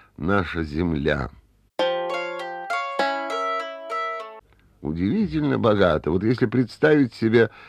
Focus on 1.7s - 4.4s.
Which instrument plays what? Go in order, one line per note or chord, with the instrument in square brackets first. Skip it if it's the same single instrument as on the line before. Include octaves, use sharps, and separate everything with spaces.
[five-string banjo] F3 [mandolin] G4
[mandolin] C#5 F5
G4
C#5 F5
[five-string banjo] C#4 [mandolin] E4
[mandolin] A#4 E5
E4
A#4 E5
A3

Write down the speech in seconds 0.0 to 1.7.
наша земля.